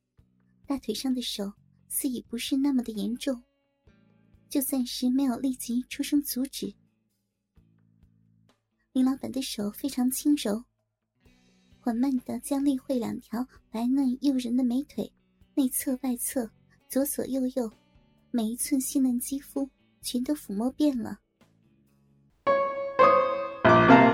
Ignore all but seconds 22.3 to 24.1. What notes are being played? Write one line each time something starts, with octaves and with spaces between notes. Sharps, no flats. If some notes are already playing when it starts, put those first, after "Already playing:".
C#5
C5 C#5 D#6
A#1 D6
C3 A#3 F5 A5 A#5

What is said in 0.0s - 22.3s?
大腿上的手似已不是那么的严重，就暂时没有立即出声阻止。林老板的手非常轻柔。缓慢的将丽慧两条白嫩诱人的美腿内侧、外侧、左左右右，每一寸细嫩肌肤全都抚摸遍了。